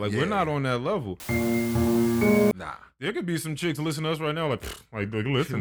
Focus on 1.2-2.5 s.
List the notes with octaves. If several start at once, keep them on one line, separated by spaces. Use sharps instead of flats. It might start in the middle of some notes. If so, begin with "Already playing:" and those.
A#2 C7
A#2
G#3 C#7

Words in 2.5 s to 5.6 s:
Nah. There could be some chicks listening to us right now, like "Pfft, like look, listen